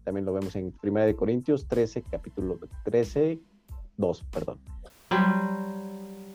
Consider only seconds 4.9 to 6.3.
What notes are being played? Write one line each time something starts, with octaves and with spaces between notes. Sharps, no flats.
F#3 G3 C5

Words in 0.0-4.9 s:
También lo vemos en Primera de Corintios 13, capítulo 13, 2, perdón.